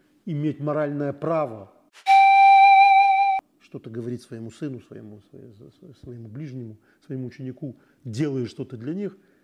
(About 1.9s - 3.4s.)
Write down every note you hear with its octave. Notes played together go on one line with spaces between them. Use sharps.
G5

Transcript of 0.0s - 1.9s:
иметь моральное право